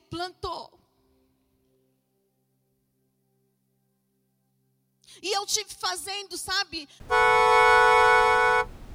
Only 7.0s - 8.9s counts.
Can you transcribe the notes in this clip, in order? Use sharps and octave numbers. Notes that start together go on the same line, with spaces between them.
A4 B4 F#5 C#6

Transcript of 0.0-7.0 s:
plantou. E eu tive fazendo, sabe?